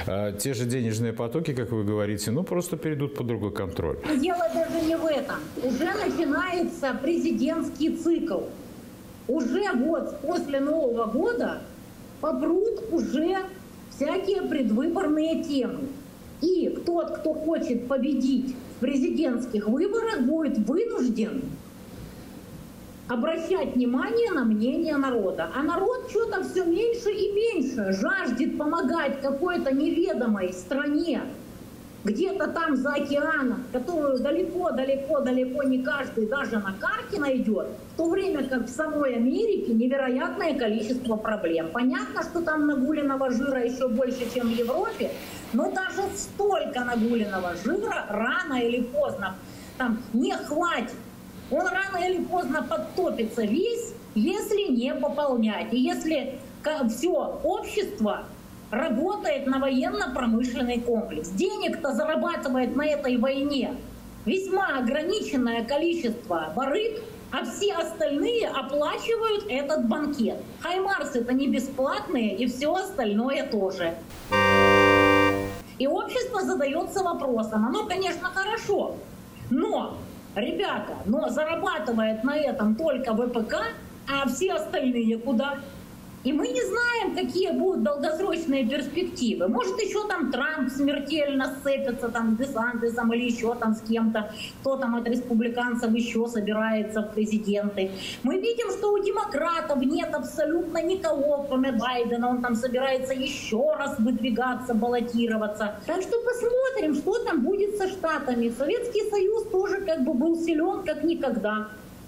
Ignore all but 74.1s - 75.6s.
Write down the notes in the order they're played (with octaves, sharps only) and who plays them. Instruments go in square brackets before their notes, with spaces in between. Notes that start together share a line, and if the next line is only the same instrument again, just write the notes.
[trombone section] G2 [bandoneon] C5 A#5 D6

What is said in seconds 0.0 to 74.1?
Те же денежные потоки, как вы говорите, ну, просто перейдут под другой контроль. Дело даже не в этом. Уже начинает начинается президентский цикл. Уже вот после Нового года попрут уже всякие предвыборные темы. И тот, кто хочет победить в президентских выборах, будет вынужден обращать внимание на мнение народа. А народ что-то все меньше и меньше жаждет помогать какой-то неведомой стране, где-то там за океаном, которую далеко-далеко-далеко не каждый даже на карте найдет, в то время как в самой Америке невероятное количество проблем. Понятно, что там нагуленного жира еще больше, чем в Европе, но даже столько нагуленного жира рано или поздно там не хватит. Он рано или поздно подтопится весь, если не пополнять. И если все общество работает на военно-промышленный комплекс. Денег-то зарабатывает на этой войне весьма ограниченное количество барыг, а все остальные оплачивают этот банкет. Хаймарсы это не бесплатные и все остальное тоже.